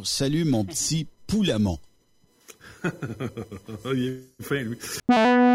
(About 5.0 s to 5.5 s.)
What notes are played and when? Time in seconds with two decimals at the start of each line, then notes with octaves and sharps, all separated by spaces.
5.09 B3
5.17 A3
5.25 B3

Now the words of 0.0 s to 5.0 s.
Salut mon petit Poulamont. il est fin, lui.